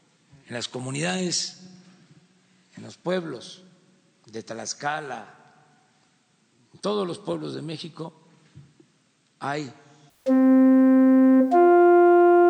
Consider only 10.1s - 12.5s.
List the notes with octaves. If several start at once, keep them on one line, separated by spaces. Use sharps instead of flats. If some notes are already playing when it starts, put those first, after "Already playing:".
C4
F4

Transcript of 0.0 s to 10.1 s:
en las comunidades, en los pueblos de Tlaxcala, en todos los pueblos de México hay